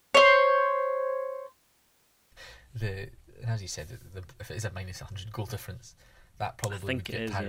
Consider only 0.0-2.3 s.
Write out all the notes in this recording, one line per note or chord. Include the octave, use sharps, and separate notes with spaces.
C5 C#5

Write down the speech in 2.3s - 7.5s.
the and as you said, the, if it is a minus 100 goal difference, that probably think would get is, tiring.